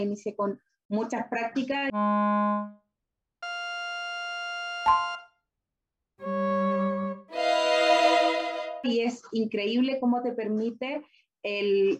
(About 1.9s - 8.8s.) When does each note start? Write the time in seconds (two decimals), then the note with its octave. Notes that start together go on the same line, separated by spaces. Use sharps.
1.91 G#3
3.43 F5 F6
4.86 A5 C6
6.23 G3 C#5
7.33 E4 B4 D#5 F5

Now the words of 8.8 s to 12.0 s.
y es increíble cómo te permite el,